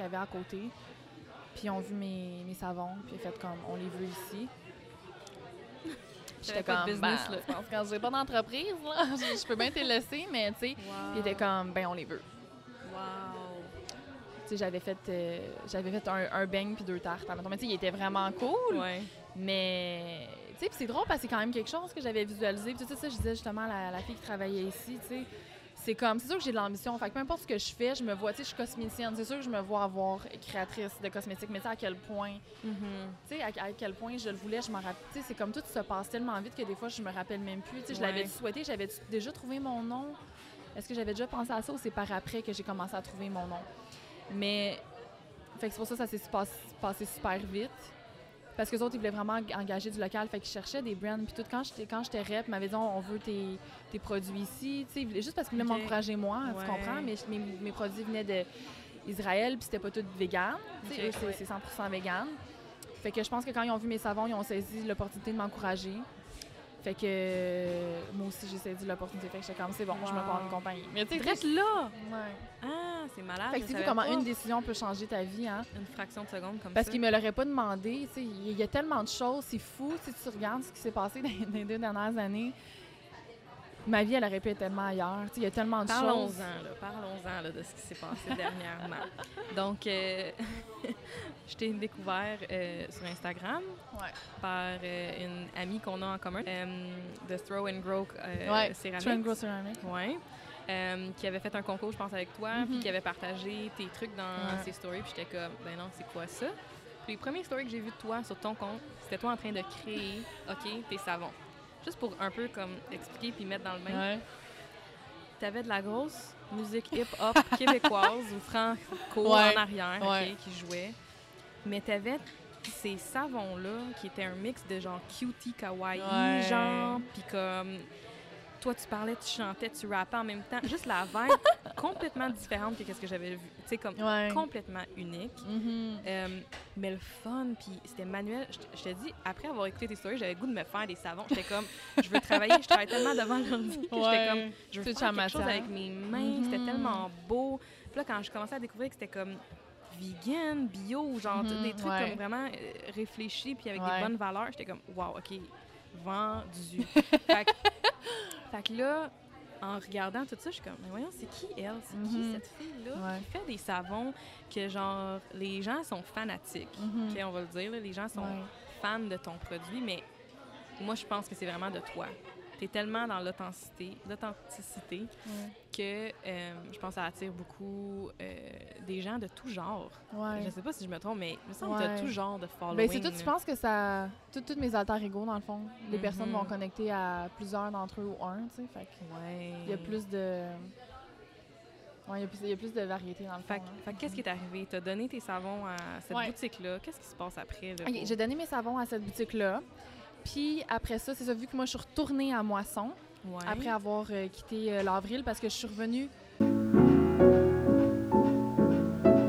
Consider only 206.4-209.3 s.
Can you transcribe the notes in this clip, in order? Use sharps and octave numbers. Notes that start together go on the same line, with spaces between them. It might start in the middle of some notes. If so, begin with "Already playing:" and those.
Already playing: A2 A3 C#4
E2 C#3 F#3 A3
E2 B2 F#3 C#5
A2 A3 C#4
B2 A3 C#4 A5
F#2 E3 A3 C#4
B2 A3 C#4 E5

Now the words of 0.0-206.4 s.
y avait à côté. Puis ils ont vu mes, mes savons, puis ils ont fait comme on les veut ici. J'avais pas de business, ben, là. je pense que j'ai pas d'entreprise, là, je, peux bien te laisser, mais tu sais, Wow. ils étaient comme ben on les veut. Wow. Tu sais, j'avais fait, euh, j'avais fait un, un beigne puis deux tartes. Mais tu sais, il était vraiment cool. Ouais. Mais, tu sais, puis c'est drôle parce que c'est quand même quelque chose que j'avais visualisé. Puis tout ça, je disais justement à la, la fille qui travaillait ici, tu sais. C'est comme, c'est sûr que j'ai de l'ambition. Fait que peu importe ce que je fais, je me vois, tu sais, je suis cosméticienne. C'est sûr que je me vois avoir créatrice de cosmétiques, mais tu sais, à quel point, Mhm. tu sais, à, à quel point je le voulais, je m'en rappelle. Tu sais, c'est comme tout se passe tellement vite que des fois, je me rappelle même plus. Tu sais, je l'avais souhaité, j'avais déjà trouvé mon nom. Est-ce que j'avais déjà pensé à ça ou c'est par après que j'ai commencé à trouver mon nom? Mais, fait que c'est pour ça que ça s'est passé, passé super vite. Parce que les autres, ils voulaient vraiment engager du local. Fait qu'ils cherchaient des brands. Puis tout, quand j'étais, quand j'étais rep, ils m'avaient dit, on veut tes, tes produits ici. Tu sais, juste parce qu'ils voulaient m'encourager moi, Ouais. tu comprends? Mais mes, mes produits venaient d'Israël, puis c'était pas tout vegan. C'est 100% vegan. Fait que je pense que quand ils ont vu mes savons, ils ont saisi l'opportunité de m'encourager. Fait que euh, moi aussi, j'ai saisi l'opportunité. Fait que j'étais comme, c'est bon, je me pars une compagnie. Mais tu sais, Reste là! Ouais. Ah, c'est malade. Fait que c'est fou savais comment pas. une décision peut changer ta vie, hein? Une fraction de seconde comme Parce ça. qu'il me l'aurait pas demandé. tu sais, Il y a tellement de choses, c'est fou. Si tu regardes ce qui s'est passé dans les deux dernières années, ma vie, elle aurait pu être tellement ailleurs. Il y a tellement de choses. Parlons-en, là, parlons-en là, de ce qui s'est passé dernièrement. Donc, euh, je t'ai découvert euh, sur Instagram Ouais. par euh, une amie qu'on a en commun euh, de Throw and Grow Ouais, Céramics. Trend Grow Ceramic. Ouais. Euh, qui avait fait un concours, je pense, avec toi, Mhm. puis qui avait partagé tes trucs dans Ouais. ses stories, puis j'étais comme, ben non, c'est quoi ça? Puis les premières stories que j'ai vues de toi sur ton compte, c'était toi en train de créer, OK, tes savons. Juste pour un peu comme expliquer puis mettre dans le. Ouais. T'avais de la grosse musique hip-hop québécoise ou franco Ouais. en arrière, qui jouait. Mais t'avais ces savons-là qui étaient un mix de genre cutie kawaii, genre, puis comme toi tu parlais, tu chantais, tu rappais en même temps. Juste la vibe complètement différente que ce que j'avais vu. Tu sais, comme Ouais. complètement unique. Mhm. Euh, mais le fun, puis c'était manuel. Je te- dis, après avoir écouté tes stories, j'avais goût de me faire des savons. J'étais comme, je veux travailler, je travaille tellement devant l'ordi que j'étais comme, je veux Tout faire quelque chose avec mes mains. C'était Mhm. tellement beau. Puis là, quand je commençais à découvrir que c'était comme vegan, bio, genre Mhm, des trucs ouais. comme vraiment euh, réfléchis puis avec Ouais. des bonnes valeurs, j'étais comme, wow, OK, vendu. fait, que, fait que là, en regardant tout ça, je suis comme, mais voyons, c'est qui elle? C'est qui Mhm. cette fille-là Ouais. qui fait des savons que, genre, les gens sont fanatiques? OK, on va le dire, là, les gens sont Ouais. fans de ton produit, mais moi, je pense que c'est vraiment de toi. Tu es tellement dans l'authenticité, l'authenticité Ouais. Que euh, je pense que ça attire beaucoup euh, des gens de tout genre. Ouais. Je sais pas si je me trompe, mais il me semble que tu tout genre de following. Ben, c'est tout, je pense que ça. tout- Toutes mes alter ego, dans le fond. Les Mhm. personnes vont connecter à plusieurs d'entre eux ou un, tu sais. Fait Ouais. il y a plus de. Ouais, il y a plus, il y a plus de variété dans le fond. Fait, fait que qu'est-ce qui est arrivé? Tu as donné tes savons à cette boutique-là. Qu'est-ce qui se passe après? j'ai donné mes savons à cette boutique-là. Puis après ça, c'est ça, vu que moi, je suis retournée à Moisson, Ouais. après avoir euh, quitté euh, l'avril, parce que je suis revenue,